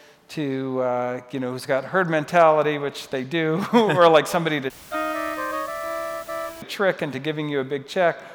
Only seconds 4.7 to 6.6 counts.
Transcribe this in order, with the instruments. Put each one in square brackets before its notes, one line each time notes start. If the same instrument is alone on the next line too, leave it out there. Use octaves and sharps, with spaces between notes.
[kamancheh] D#4 [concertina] D#5 F5
[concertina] D5 E5
C5 D5
C#5 D#5
D5 E5
[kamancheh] E4
[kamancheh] E4 [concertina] D5 E5